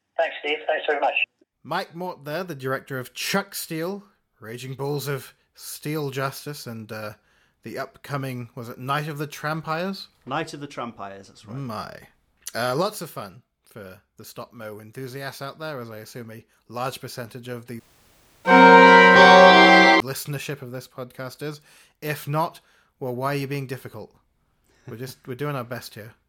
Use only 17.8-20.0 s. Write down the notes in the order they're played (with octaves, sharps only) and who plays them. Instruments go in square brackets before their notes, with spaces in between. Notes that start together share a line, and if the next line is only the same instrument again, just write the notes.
[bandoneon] F#3 C5 [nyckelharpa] C4 F#5 [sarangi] A#4
[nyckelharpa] B5
[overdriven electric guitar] G4 [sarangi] C#5 [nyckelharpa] F#5 C#6
[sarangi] E4 [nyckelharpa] C6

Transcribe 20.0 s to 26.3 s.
listenership of this podcast is. If not, well, why are you being difficult? We're just we're doing our best here.